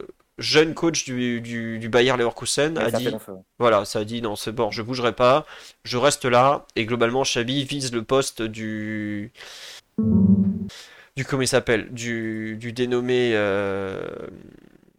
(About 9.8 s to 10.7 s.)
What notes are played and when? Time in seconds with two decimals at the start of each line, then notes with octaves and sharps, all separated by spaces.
9.98 A3
10.03 G#2
10.08 F2
10.12 F#3
10.17 G3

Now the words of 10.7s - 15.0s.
du comment il s'appelle, du, du dénommé euh,